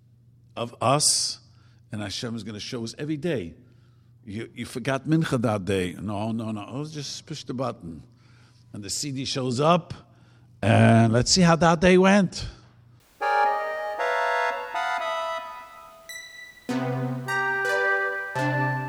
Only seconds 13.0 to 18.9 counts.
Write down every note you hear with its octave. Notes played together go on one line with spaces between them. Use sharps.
G#4 A#4 C#5 D5 G5 G#5
D#5
B4 C#5 E5 F5 A5 A#5
F5 F#5 A5 B5 D#6
E5 B5 D#6
B6
C3 B3
G4 A#5
B4 D5
C3 D4 A5